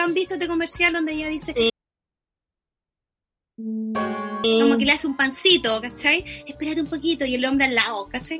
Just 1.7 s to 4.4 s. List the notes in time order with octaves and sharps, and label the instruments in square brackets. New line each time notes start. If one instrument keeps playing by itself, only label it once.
[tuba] A3
[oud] G#3 F#4 [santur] C#5 G5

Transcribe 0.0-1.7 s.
han visto este comercial donde ella dice,